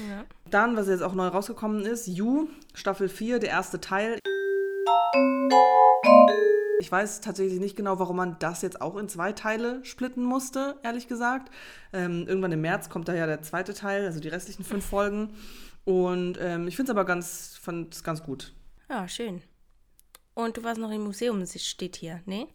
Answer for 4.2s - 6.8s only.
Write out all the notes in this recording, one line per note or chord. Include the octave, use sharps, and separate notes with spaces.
G4
F5 A5 A#5 E6
C4 C#5
A4 C5 F#5 G#5 B5
A3 B3 D5 D#5 F5 C6
G#4 A4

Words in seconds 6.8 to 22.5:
Ich weiß tatsächlich nicht genau, warum man das jetzt auch in zwei Teile splitten musste, ehrlich gesagt. Ähm, irgendwann im März kommt da ja der zweite Teil, also die restlichen fünf Folgen. Und ähm, ich finde es aber ganz, fand's ganz gut. ja, schön. Und du warst noch im Museum, das steht hier, ne?